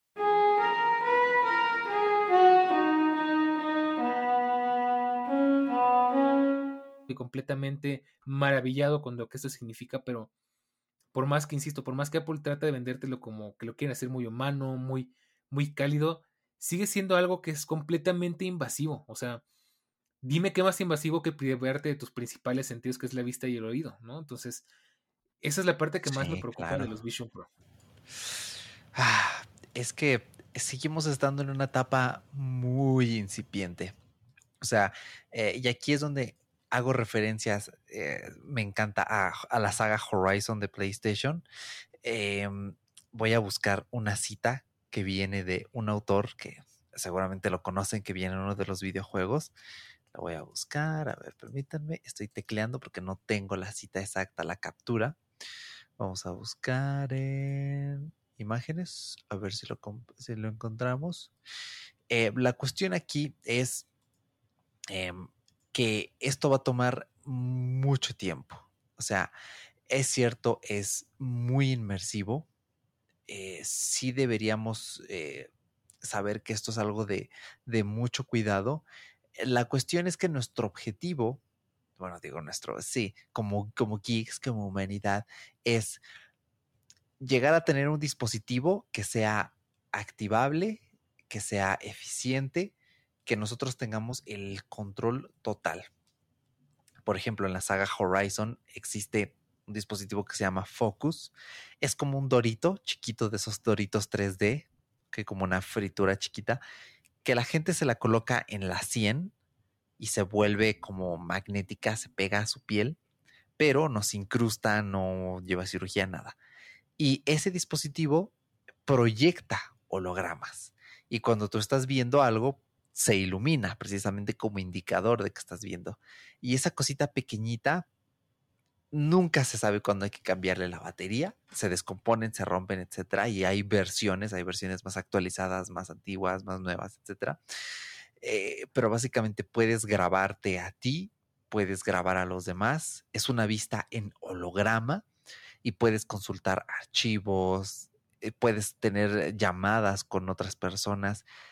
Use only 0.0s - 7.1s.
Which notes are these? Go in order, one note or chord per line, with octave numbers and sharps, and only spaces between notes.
G#4
A#4
B4
A#4
G#4
F#4
D#4
D#4
D#4
B3
C#4
B3
C#4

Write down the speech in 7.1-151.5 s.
y completamente maravillado con lo que esto significa, pero por más que, insisto, por más que Apple trata de vendértelo como que lo quieren hacer muy humano, muy, muy cálido, sigue siendo algo que es completamente invasivo. O sea, dime qué más invasivo que privarte de tus principales sentidos, que es la vista y el oído, ¿no? Entonces, esa es la parte que más me preocupa de los Vision Pro. Ah, es que seguimos estando en una etapa muy incipiente. O sea, eh, y aquí es donde hago referencias, eh, me encanta a, la saga Horizon de PlayStation. Em, voy a buscar una cita que viene de un autor que seguramente lo conocen, que viene en uno de los videojuegos. La voy a buscar, a ver, permítanme, estoy tecleando porque no tengo la cita exacta, la captura. Vamos a buscar en imágenes, a ver si lo, si lo encontramos. Eh, la cuestión aquí es em, que esto va a tomar mucho tiempo. O sea, es cierto, es muy inmersivo. Eh, sí deberíamos eh, saber que esto es algo de, de mucho cuidado. La cuestión es que nuestro objetivo, bueno, digo nuestro, sí, como, como geeks, como humanidad, es llegar a tener un dispositivo que sea activable, que sea eficiente, que nosotros tengamos el control total. Por ejemplo, en la saga Horizon existe un dispositivo que se llama Focus. Es como un dorito chiquito de esos doritos 3D, que como una fritura chiquita, que la gente se la coloca en la 100 y se vuelve como magnética, se pega a su piel, pero no se incrusta, no lleva cirugía, nada. Y ese dispositivo proyecta hologramas. Y cuando tú estás viendo algo, se ilumina precisamente como indicador de que estás viendo. Y esa cosita pequeñita nunca se sabe cuándo hay que cambiarle la batería, se descomponen, se rompen, etcétera, y hay versiones, hay versiones más actualizadas, más antiguas, más nuevas, etcétera. Eh, pero básicamente puedes grabarte a ti, puedes grabar a los demás, es una vista en holograma y puedes consultar archivos, eh, puedes tener llamadas con otras personas